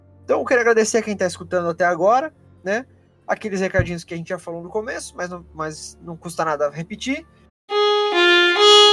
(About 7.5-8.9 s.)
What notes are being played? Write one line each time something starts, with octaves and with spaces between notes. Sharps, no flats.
G#4
F4
G#4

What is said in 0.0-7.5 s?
Então eu quero agradecer a quem está escutando até agora, né? Aqueles recadinhos que a gente já falou no começo, mas não, mas não custa nada repetir.